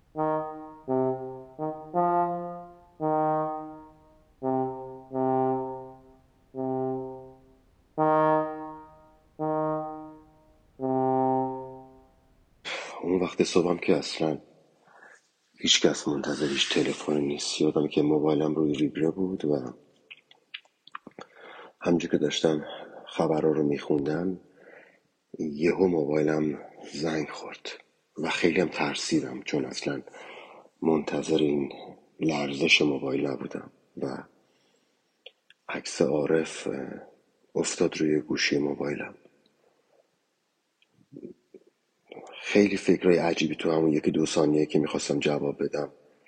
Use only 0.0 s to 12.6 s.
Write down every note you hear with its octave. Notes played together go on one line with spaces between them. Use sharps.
D#3
C3
D#3
F3
D#3
C3
C3
C3
D#3
D#3
C3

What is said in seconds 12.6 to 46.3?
اون وقت صبحم که اصلا هیچ کس منتظرش تلفن نیست. یادم که موبایلم روی ریبره بود و همجور که داشتم خبرها رو میخوندم یهو موبایلم زنگ خورد و خیلی هم ترسیدم چون اصلا منتظر این لرزش موبایل نبودم و عکس عارف افتاد روی گوشی موبایلم. خیلی فکرهای عجیبی تو همون یکی دو ثانیه که می‌خواستم جواب بدم